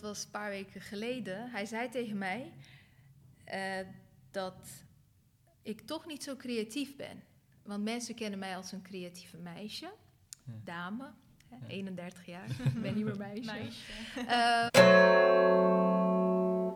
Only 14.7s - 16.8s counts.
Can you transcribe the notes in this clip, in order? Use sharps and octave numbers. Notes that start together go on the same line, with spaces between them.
F#3 A3 C4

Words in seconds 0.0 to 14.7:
was een paar weken geleden. Hij zei tegen mij eh, dat ik toch niet zo creatief ben. Want mensen kennen mij als een creatieve meisje, Ja. dame, hè, Ja. 31 jaar. ik ben niet meer meisje. Meisje. Ehm,